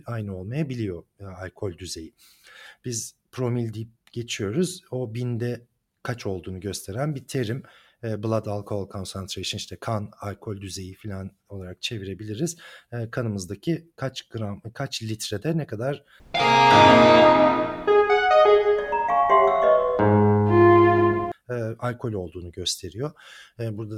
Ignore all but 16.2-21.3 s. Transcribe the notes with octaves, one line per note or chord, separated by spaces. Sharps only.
C3 G#4 A#4 F5 D#6
A#1 F2 D#4
G#4
F#5
D#5
G#4
D5
A#5
F5 G#5 C#6
G4 C#5 E5 F#5 C6
C#6 E6
B4 D#5 C#6
G#2
F4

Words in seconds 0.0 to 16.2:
aynı olmayabiliyor e, alkol düzeyi. Biz promil deyip geçiyoruz. O binde kaç olduğunu gösteren bir terim. E, blood alcohol concentration işte kan alkol düzeyi falan olarak çevirebiliriz. E, kanımızdaki kaç gram kaç litrede ne kadar